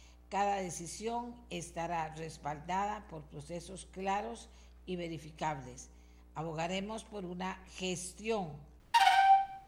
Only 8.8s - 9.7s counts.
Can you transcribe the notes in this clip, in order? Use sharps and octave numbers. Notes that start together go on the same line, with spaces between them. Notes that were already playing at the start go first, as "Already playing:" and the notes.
A#5
G5
F#5
G5